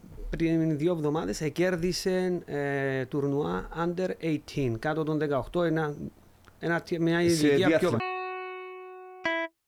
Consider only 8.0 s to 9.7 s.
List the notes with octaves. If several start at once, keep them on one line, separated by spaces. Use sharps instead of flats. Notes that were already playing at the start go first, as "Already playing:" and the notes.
Already playing: F#4
E4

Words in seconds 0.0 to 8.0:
πριν δύο εβδομάδες εκέρδισε ε, τουρνουά under 18, κάτω των 18, ένα, ένα, μια Σε ηλικία ποιο διάθλημα.